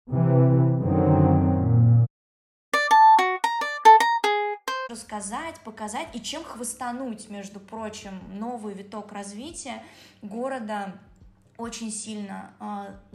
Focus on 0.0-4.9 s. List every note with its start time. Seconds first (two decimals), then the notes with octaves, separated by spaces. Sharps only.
0.11 C3 E3
0.80 F#2 D3 D#3 F#3 C4
1.51 A#2
2.73 D5
2.91 A5
3.19 F#4
3.44 A#5
3.61 D5
3.85 A4
4.00 A#5
4.24 G#4
4.68 C5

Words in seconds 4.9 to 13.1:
рассказать, показать и чем хвостануть, между прочим, новый виток развития города очень сильно э,